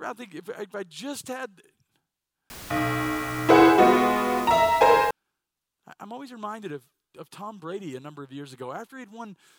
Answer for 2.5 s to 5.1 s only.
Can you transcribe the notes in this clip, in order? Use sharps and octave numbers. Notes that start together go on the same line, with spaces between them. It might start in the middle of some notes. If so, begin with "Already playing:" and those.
B1
E4 G#4 C5 F#5
G#3 B3 F4 F#4
E5 A#5
A#4 C5 G#5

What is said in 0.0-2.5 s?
around think, if, if I just had